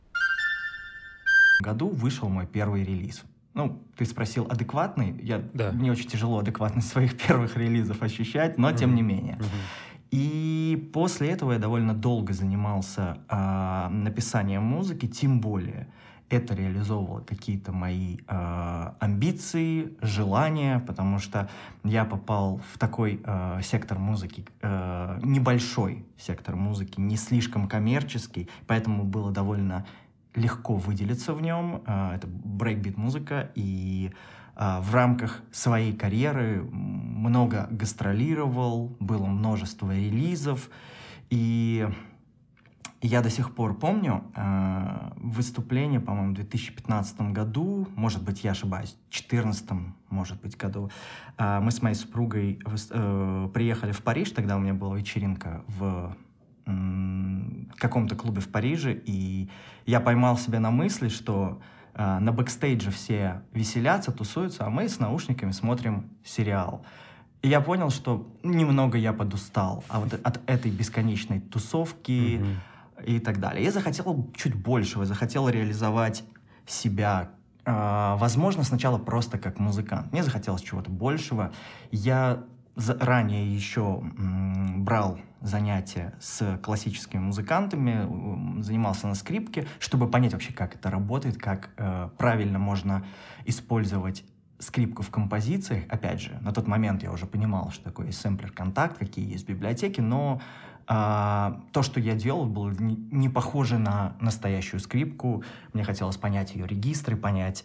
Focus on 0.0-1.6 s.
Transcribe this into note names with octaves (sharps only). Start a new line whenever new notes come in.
F6
G6
A6
G6